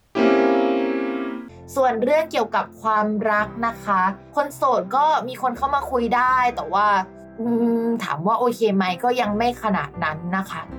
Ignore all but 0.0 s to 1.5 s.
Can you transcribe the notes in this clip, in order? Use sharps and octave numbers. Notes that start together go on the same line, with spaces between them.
A#3 C4 C#4 E4 G4